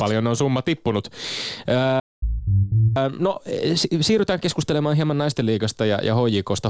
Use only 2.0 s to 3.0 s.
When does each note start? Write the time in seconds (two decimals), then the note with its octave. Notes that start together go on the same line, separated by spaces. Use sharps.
2.22 A1
2.47 G2
2.72 A2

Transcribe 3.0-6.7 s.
no, siirrytään keskustelemaan hieman naisten liigasta ja, ja HJKsta.